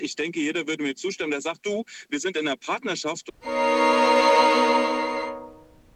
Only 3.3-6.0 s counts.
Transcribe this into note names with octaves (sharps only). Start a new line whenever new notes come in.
B3 D#4 A#4 C#5 C7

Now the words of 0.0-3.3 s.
ich denke, jeder würde mir zustimmen, der sagt, du, wir sind in einer Partnerschaft